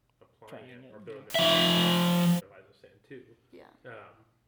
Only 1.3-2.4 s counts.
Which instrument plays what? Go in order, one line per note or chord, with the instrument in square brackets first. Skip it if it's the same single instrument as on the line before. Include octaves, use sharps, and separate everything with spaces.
[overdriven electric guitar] F3 E5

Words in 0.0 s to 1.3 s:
applying Trying it, it, are building yeah.